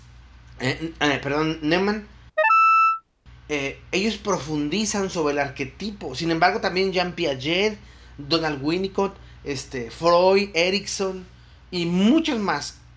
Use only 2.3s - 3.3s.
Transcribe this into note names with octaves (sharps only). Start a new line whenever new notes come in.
D#5
A5
E6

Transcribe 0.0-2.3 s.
eh, eh, perdón, Neumann,